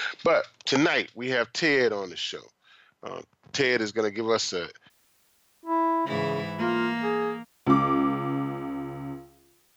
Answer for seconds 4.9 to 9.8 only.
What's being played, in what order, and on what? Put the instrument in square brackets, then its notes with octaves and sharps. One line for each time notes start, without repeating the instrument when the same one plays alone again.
[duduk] E4
[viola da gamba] G#2 E3 E4 [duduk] C#3
[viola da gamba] A#3 [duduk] F4
[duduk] G#4
[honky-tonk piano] C#2 D6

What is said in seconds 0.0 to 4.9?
But tonight we have Tedd on the show. Uh, Tedd is going to give us a,